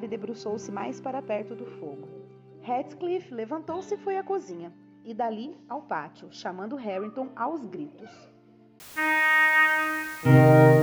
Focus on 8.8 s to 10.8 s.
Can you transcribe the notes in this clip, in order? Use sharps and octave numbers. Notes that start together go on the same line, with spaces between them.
D#4
C3 D#3 A#4